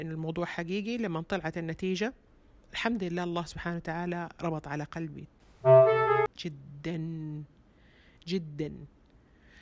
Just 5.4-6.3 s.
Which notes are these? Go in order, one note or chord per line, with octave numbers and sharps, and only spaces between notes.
C3
A4
G#4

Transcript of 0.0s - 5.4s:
إن الموضوع حقيقي لما طلعت النتيجة. الحمد لله الله سبحانه وتعالى ربط على قلبي